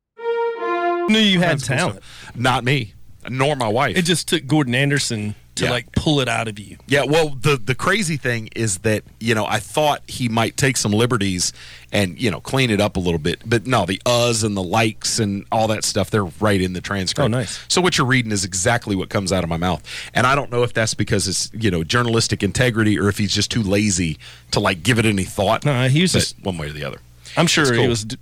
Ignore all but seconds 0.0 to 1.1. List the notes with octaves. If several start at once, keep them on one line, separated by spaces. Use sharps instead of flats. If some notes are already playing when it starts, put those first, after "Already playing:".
A#4
F4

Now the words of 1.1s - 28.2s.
knew you All had kinds of cool talent? Not me, nor my wife. It just took Gordon Anderson to Yeah. like pull it out of you. Yeah, well, the the crazy thing is that you know I thought he might take some liberties and you know clean it up a little bit, but no, the uhs and the likes and all that stuff they're right in the transcript. Oh, nice. So what you're reading is exactly what comes out of my mouth, and I don't know if that's because it's you know journalistic integrity or if he's just too lazy to like give it any thought. No, he was just- one way or the other. I'm sure That's he was